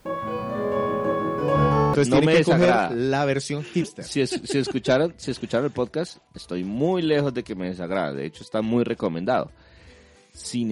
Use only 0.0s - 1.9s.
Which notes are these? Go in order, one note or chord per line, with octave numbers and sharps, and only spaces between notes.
E3 C#5
A2
B4
B1
D5
G#3
A2 C#5
E3
E3 C#5
E3
D3 B4
C#5
D2 B4
A4